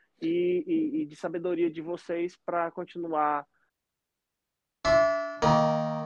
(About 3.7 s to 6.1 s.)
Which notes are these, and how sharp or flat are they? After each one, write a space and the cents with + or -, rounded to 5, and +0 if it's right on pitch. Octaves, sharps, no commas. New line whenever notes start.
D4 -30 E5 +5 C6 +0
D#3 +0 A#3 -5 A#5 +35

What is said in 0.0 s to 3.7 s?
e, e, e de sabedoria de vocês para continuar